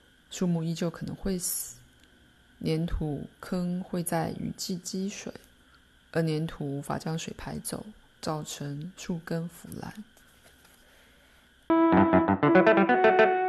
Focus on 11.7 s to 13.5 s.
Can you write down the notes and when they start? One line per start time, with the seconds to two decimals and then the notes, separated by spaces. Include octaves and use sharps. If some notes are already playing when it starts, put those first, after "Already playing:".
Already playing: E4
11.92 F#2
11.97 G2
12.13 F#2
12.28 G2
12.43 D3 E4
12.55 F#3
12.67 A3
12.77 G3
12.88 B3 F#4
13.04 A3
13.19 A3